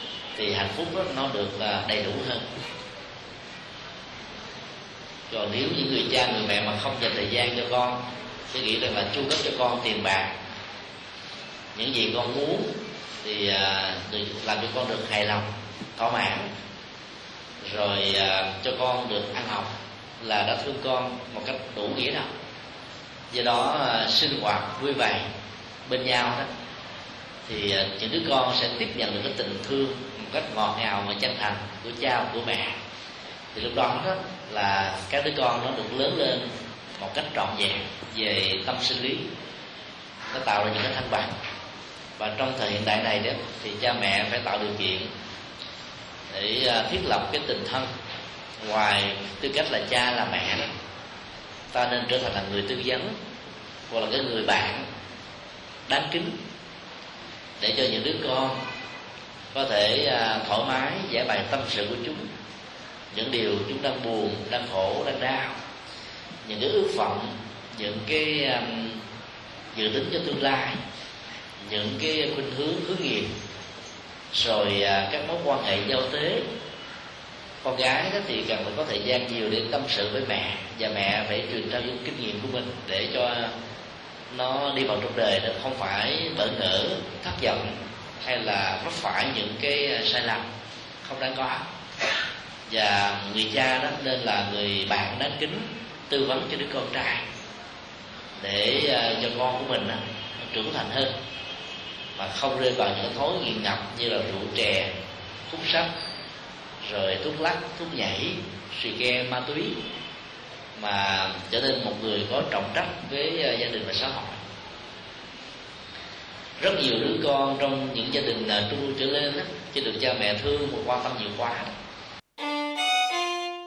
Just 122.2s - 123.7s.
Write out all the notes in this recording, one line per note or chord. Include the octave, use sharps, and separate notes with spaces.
D4
F#5 D#6
F4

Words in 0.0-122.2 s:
thì hạnh phúc đó, nó được à, đầy đủ hơn. Còn nếu những người cha, người mẹ mà không dành thời gian cho con, tôi nghĩ rằng là chu cấp cho con tiền bạc. Những gì con muốn thì à, làm cho con được hài lòng, thỏa mãn. Rồi à, cho con được ăn học là đã thương con một cách đủ nghĩa đâu do đó sinh hoạt vui vẻ bên nhau đó thì ờ, những đứa con sẽ tiếp nhận được cái tình thương một cách ngọt ngào và chân thành của cha, của mẹ. Thì lúc đó đó là các đứa con nó được lớn lên một cách trọn vẹn về tâm sinh lý. Nó tạo ra những cái thăng bằng. Và trong thời hiện đại này đó, thì cha mẹ phải tạo điều kiện để ờ, thiết lập cái tình thân ngoài tư cách là cha là mẹ đó. Ta nên trở thành là người tư vấn hoặc là cái người bạn đáng kính để cho những đứa con có thể à, thoải mái giải bày tâm sự của chúng những điều chúng đang buồn đang khổ đang đau những cái ước vọng những cái um, dự tính cho tương lai những cái khuynh hướng hướng nghiệp rồi à, các mối quan hệ giao tế. Con gái đó thì cần phải có thời gian nhiều để tâm sự với mẹ và mẹ phải truyền trao những kinh nghiệm của mình để cho nó đi vào trong đời nó không phải bỡ ngỡ thất vọng hay là mắc phải những cái à, sai lầm không đáng có. Và người cha đó nên là người bạn đáng kính tư vấn cho đứa con trai để à, cho con của mình đó, trưởng thành hơn. Mà không rơi vào những thói nghiện ngập như là rượu chè hút sách rồi thuốc lắc thuốc nhảy xì ke ma túy mà trở nên một người có trọng trách với ờ, gia đình và xã hội. Rất nhiều đứa con trong những gia đình ờ, trung trở lên đó, chỉ được cha mẹ thương và quan tâm nhiều quá đó.